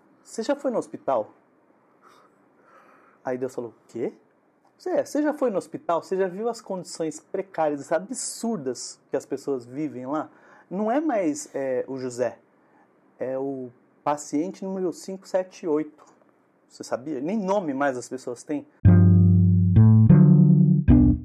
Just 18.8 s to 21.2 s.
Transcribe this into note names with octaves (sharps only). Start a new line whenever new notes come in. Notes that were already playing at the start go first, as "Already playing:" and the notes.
G2 F3
A2
D3 F3 F#3
D#1 B1 B3 D4